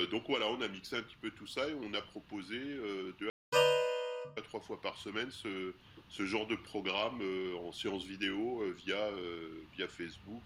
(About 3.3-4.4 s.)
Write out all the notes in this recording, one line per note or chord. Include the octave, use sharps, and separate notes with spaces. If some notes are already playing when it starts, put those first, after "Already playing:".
B4 C5 D5 D#5 A#5 C6